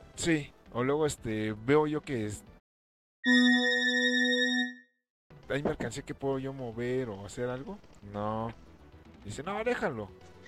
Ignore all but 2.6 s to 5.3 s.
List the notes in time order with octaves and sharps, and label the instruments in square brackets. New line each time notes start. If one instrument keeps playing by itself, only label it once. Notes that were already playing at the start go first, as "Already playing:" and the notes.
[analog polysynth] B3 A6 A#6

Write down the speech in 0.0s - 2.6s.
Sí, o luego este veo yo que es-